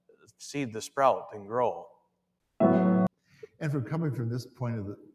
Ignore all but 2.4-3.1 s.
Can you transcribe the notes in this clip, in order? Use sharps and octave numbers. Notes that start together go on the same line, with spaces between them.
A2 F#3 B3 E5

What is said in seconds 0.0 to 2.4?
seed to sprout and grow.